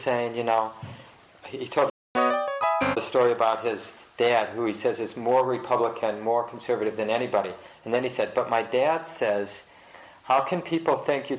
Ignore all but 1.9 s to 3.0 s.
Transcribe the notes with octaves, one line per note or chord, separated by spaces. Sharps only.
B3 F#4 C#5 D#5 D#6
D5 G5
C#5
E5 G#5 B5 D#6
G1 C4 C#4 D7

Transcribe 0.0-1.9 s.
saying, you know, he told